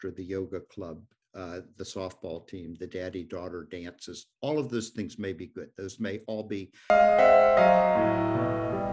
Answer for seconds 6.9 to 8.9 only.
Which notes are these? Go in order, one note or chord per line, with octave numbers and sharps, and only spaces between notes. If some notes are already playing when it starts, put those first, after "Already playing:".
Already playing: G#3 D#5 F5
C4 E5 F#5
F#3 D#5 F5
A2
B2
G3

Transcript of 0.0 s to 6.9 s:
or the yoga club, uh, the softball team, the daddy daughter dances. All of those things may be good. Those may all be